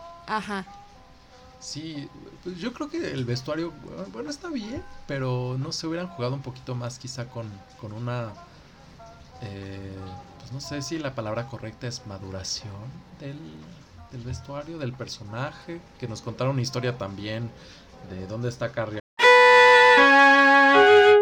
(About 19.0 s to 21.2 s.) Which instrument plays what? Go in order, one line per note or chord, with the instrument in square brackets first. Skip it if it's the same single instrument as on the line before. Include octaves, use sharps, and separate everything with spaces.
[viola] B4 [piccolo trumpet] A5
[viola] C#4 [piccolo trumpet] G#5
[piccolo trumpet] G#5
[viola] G#4 [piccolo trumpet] F#5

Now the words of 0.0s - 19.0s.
Ajá. Sí, pues yo creo que el vestuario, bueno, está bien, pero no se hubieran jugado un poquito más quizá con, con una, eh, pues no sé si la palabra correcta es maduración del, del vestuario, del personaje, que nos contaron una historia también de dónde está Carrie